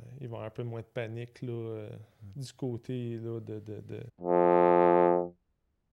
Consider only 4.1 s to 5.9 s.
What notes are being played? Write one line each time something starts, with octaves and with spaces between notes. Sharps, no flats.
F2